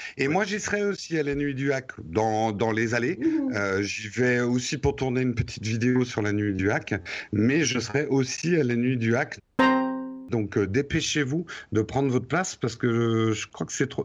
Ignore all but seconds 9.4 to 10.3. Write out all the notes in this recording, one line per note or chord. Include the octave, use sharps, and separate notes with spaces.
C4 C5 A#5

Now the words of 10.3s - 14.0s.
Donc, euh, dépêchez-vous de prendre votre place parce que je crois que c'est trop.